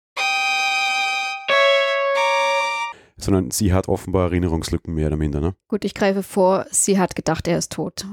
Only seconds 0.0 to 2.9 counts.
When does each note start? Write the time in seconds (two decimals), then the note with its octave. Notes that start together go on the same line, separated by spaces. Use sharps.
0.17 G5 D#6
1.50 C#5 E5
2.15 A#5 D6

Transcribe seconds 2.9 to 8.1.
sondern sie hat offenbar Erinnerungslücken mehr oder minder. Ne? Gut, ich greife vor, sie hat gedacht, er ist tot.